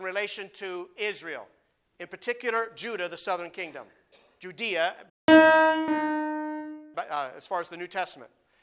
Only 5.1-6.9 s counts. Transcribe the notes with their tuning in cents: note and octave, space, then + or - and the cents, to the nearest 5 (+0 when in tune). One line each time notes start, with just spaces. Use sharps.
D#4 +30
D#4 -35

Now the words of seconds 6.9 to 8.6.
uh, as far as the New Testament.